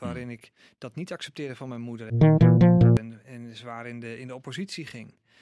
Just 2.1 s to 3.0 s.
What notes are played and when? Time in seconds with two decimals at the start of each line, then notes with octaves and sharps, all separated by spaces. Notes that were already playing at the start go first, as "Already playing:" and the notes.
Already playing: A#2
2.21 D#3
2.41 A#2 E3
2.61 F3
2.81 A#2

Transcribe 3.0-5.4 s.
En, en zwaar in de, in de oppositie ging.